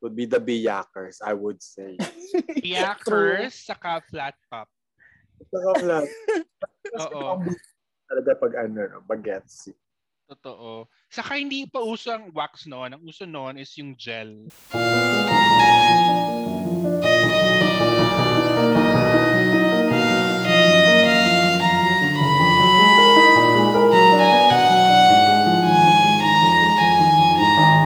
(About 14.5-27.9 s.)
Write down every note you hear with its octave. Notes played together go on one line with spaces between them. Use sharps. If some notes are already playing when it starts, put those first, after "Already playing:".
A#2 F5
B3
G#3
B1 A#5
A#2
G#5
B3
F3
D4
A#3
F#2
F3
D4
A#2 D#5
B1
D#5
F#3
B1 D5
A#2
B1
B2
D#4
A#3
B1 D#5
B2
D#4
F#3
D#4
A#3
B2 F5
F#3
D#4
F3 D#5
F#2
A#3
F#2 F5
F3
F#2
F2 A#5
F#3
D3
F#1 B5
F2
F#3
G#3
A#4
D#4
A#2
G#3
A#4
F#3 A#5
D4
G#5
B3
B2 F#5
F#3
D4
G#2
G#3
F3
G#1 G#5
G#2
G#3
D#3 A#5
F2
G#3
F2 G#5
D#3
F2
G#2 A#5
G#1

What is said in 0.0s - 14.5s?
would be the biyakers, I would say. Piakers, saka flat top. Saka flat. Oo. Talaga pag ano, no, bagets. Totoo. Saka hindi pa uso ang wax noon. Ang uso noon is yung gel.